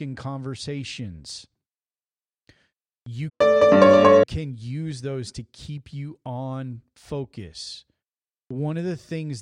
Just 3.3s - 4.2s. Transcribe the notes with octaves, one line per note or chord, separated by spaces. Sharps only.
A3 D5
D5
G2
C#5
D5
A3 C#5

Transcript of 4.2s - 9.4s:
can use those to keep you on focus one of the things